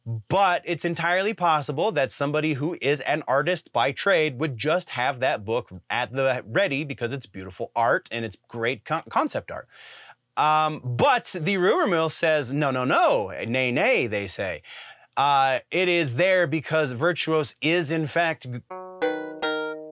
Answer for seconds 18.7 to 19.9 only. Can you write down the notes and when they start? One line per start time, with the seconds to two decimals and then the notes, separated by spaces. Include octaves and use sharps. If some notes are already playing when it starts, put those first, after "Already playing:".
Already playing: F#3
19.02 D#3 B4
19.42 D#3 A#4